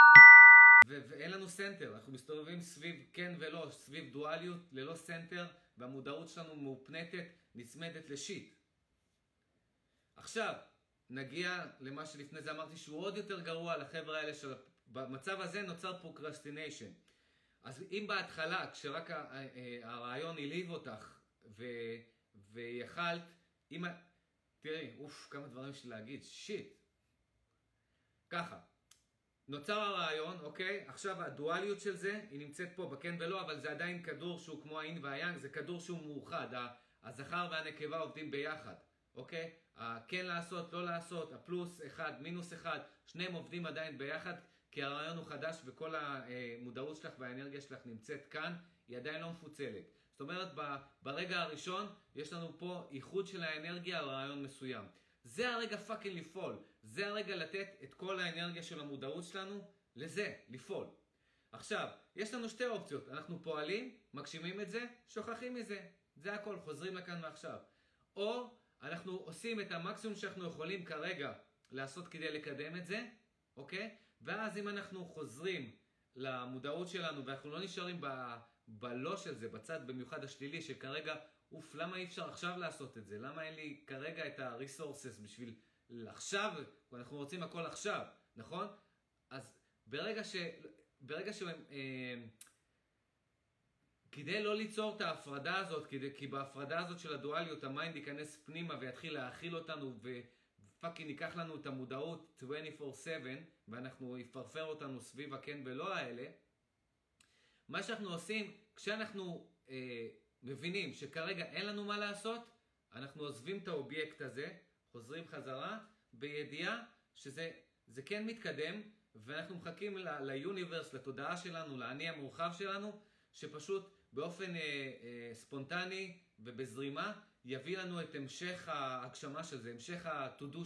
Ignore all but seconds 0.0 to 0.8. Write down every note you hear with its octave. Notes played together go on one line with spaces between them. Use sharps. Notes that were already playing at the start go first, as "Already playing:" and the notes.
Already playing: A#5 D6 F#6
B6